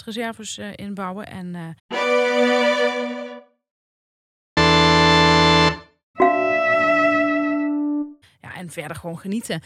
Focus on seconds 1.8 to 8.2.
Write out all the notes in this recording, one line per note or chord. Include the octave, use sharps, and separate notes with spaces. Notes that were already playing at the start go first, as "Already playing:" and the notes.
B3 D5
E2 D4 A4 A5 C6
D4 F#4 E5 F5